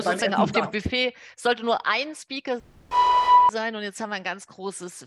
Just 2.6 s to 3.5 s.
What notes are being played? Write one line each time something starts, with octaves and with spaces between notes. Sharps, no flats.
B5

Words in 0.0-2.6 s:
sozusagen auf dem Buffet sollte nur ein Speaker